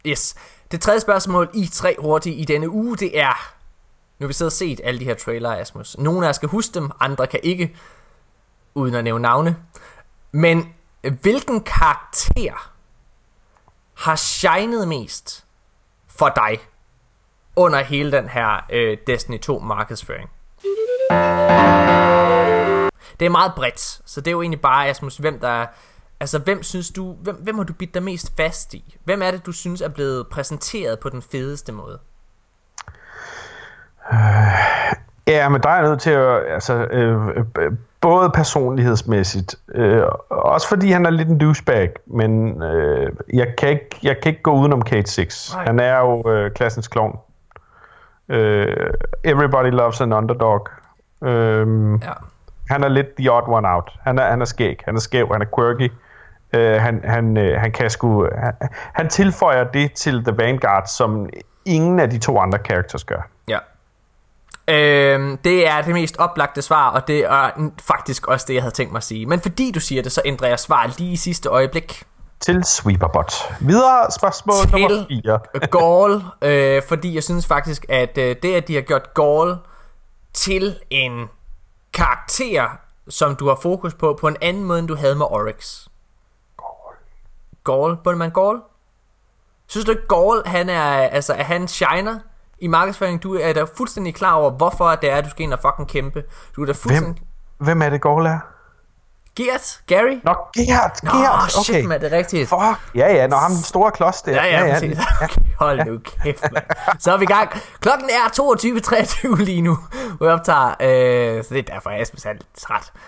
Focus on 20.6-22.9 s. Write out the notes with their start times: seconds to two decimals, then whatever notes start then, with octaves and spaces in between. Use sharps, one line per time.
20.64 G4
20.76 A4
20.87 B4
20.98 C5
21.10 F2 D5
21.36 D5
21.49 F2
21.57 G2
21.62 F2 D5
21.87 F2 D5
22.07 C5
22.26 B4
22.45 A4
22.65 G4